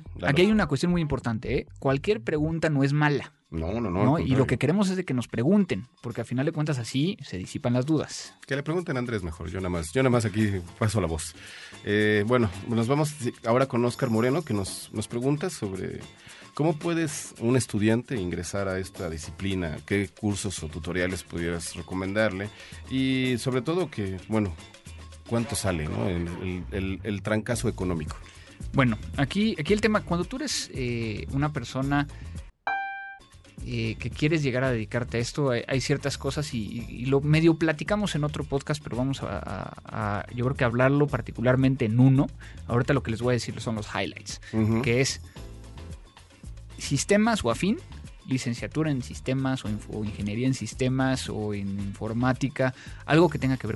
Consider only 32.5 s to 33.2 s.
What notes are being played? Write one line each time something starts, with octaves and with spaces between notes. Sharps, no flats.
G5